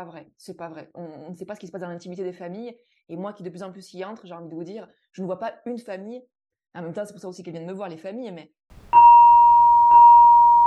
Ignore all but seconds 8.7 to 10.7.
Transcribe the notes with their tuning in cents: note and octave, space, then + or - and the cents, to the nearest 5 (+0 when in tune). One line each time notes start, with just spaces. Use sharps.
A#5 +30
A#5 +30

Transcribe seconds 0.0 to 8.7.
vrai, c'est pas vrai. On, ne sait pas ce qui se passe dans l'intimité des familles. Et moi qui de plus en plus y entre, j'ai envie de vous dire, je ne vois pas une famille. En même temps, c'est pour ça aussi qu'elle vient de me voir les familles, mais